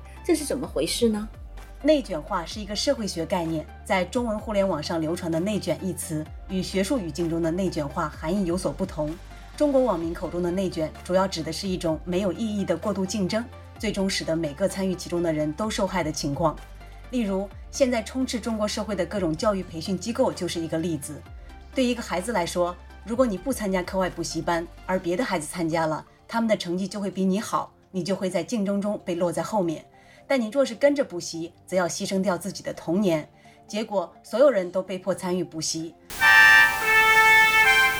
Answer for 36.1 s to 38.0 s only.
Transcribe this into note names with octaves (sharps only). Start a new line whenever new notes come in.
C4 D5 G5 A5 A#5
A4
G5 C6